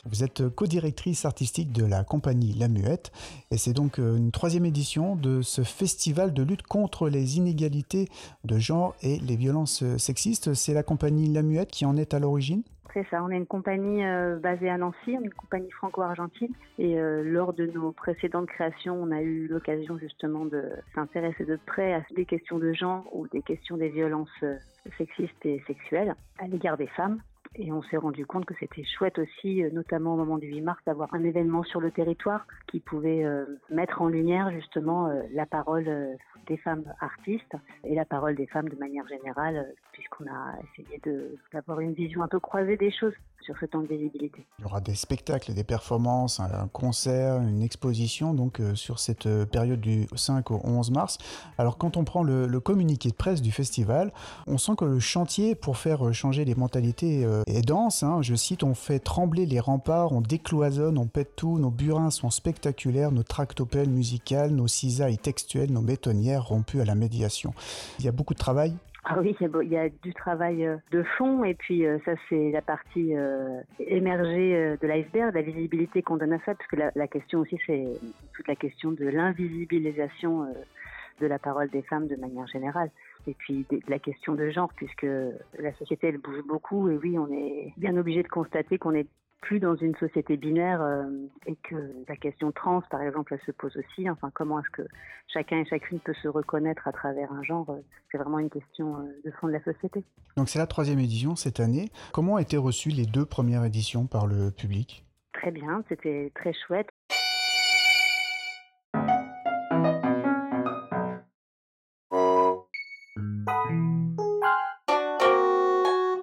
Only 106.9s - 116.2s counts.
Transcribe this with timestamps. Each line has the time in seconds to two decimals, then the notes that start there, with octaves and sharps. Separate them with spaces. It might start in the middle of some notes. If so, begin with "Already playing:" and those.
107.10 F#5 D7
108.94 D2
109.08 F#5
109.46 F5
109.71 E3
109.84 D#5
110.03 B2
110.24 C#4
110.51 B2
110.66 D#6
110.91 B1
112.12 F#2 B5
112.74 C#7
113.16 G#2
113.47 A4 F#5 B5 D#6
113.65 B2 E3
114.18 G#4
114.42 G5 G#5 C6 F6 F#6
114.88 D4 F#4
115.20 A#3 C4 F#4
115.85 G#5